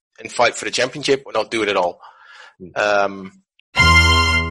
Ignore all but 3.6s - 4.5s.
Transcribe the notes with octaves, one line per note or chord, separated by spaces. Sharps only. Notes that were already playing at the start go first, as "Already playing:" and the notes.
E2 C6 F6